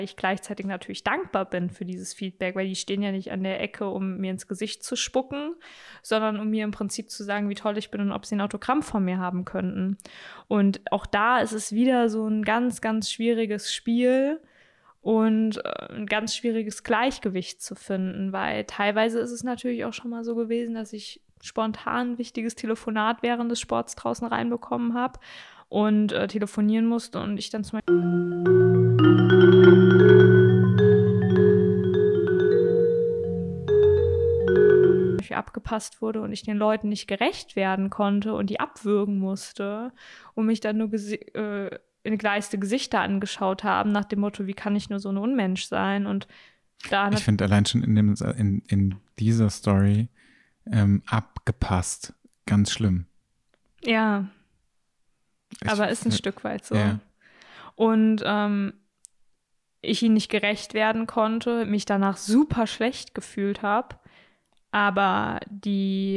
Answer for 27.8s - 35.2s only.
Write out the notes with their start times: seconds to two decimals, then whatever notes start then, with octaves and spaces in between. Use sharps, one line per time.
27.88 F3 F4
28.02 F3
28.17 F3
28.32 F3
28.45 A#2 F#4
28.60 F3
28.75 A#2
28.89 F3
28.99 D#4
29.04 F#3 F4
29.18 F#3 F4
29.30 F#3 F#4
29.41 F4
29.47 A#2
29.52 F#4
29.62 F#3 F4
29.76 F#3
29.91 A#2 F#4
30.00 G#4
30.06 A#2 F#4
30.20 F#3 F#4
30.35 G#2
30.49 F#3
30.64 G#2
30.78 F#3 G#4
30.92 F#3
31.07 G#2
31.22 F#3
31.30 F#4
31.36 G#2 G#4
31.50 F3
31.65 G#2
31.79 G#2 F#4
31.94 F3 G#4
32.09 G#2
32.15 F4
32.23 F3 F#4
32.37 F3 G#4
32.52 F3 A#4
32.66 F3
32.81 F3
32.96 F3
33.10 F#2
33.24 F3
33.39 C#3
33.53 F3
33.68 F2 G#4
33.83 F2 G#4
33.97 F2 A#4
34.12 C3
34.26 F2
34.40 F#3
34.48 F#4
34.55 C3 G#4
34.70 F#3 F#4
34.84 F#3 F4
34.99 A#2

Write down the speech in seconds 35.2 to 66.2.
Beispiel abgepasst wurde und ich den Leuten nicht gerecht werden konnte und die abwürgen musste und mich dann nur äh, geleiste Gesichter angeschaut haben nach dem Motto, wie kann ich nur so ein Unmensch sein? Und da Ich finde allein schon in, dem, in, in dieser Story ähm, abgepasst ganz schlimm. Ja. Ich, aber ist ein äh, Stück weit so. Ja. Und ähm, ich ihnen nicht gerecht werden konnte, mich danach super schlecht gefühlt habe, aber die